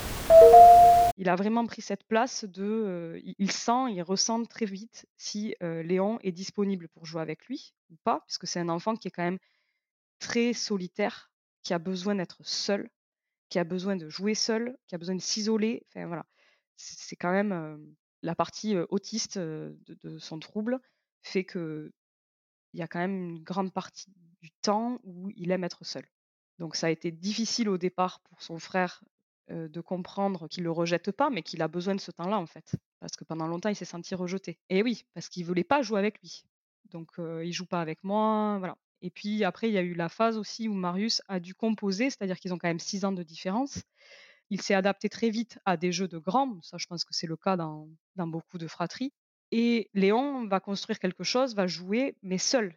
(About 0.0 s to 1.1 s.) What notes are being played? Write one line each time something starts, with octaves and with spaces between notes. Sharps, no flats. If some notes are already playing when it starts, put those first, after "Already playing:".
E5
A#4
F5